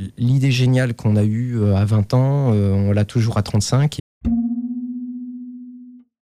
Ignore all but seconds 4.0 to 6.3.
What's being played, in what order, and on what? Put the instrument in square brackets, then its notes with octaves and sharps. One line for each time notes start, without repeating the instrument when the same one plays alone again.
[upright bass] A#3 B3